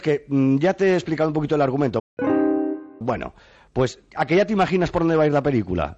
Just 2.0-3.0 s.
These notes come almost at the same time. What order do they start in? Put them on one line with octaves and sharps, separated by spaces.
B4 C#4 C5 D#4 G4